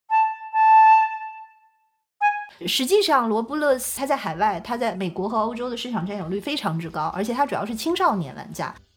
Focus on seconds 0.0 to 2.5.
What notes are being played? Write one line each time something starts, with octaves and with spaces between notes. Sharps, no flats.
A5
A5
G#5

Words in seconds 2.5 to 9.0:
实际上，罗布勒斯它在海外，它在美国和欧洲的市场占有率非常之高，而且它主要是青少年玩家。